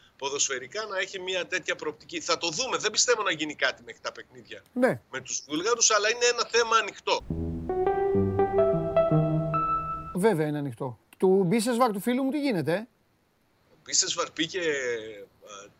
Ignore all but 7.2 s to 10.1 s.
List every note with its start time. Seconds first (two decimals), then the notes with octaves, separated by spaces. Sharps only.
7.30 E2
7.69 F#4
7.87 G4
8.15 G2
8.39 G4
8.58 E5
8.73 E3
8.96 E5
9.11 D#3
9.54 E6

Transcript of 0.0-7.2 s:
ποδοσφαιρικά να έχει μια τέτοια προοπτική. Θα το δούμε. Δεν πιστεύω να γίνει κάτι μέχρι τα παιχνίδια Ναι, με τους Βούλγαρους, αλλά είναι ένα θέμα ανοιχτό.